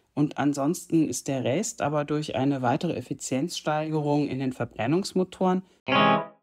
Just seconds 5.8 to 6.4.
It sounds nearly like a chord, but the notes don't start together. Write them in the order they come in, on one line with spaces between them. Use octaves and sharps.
C3 C#4 G#3 E3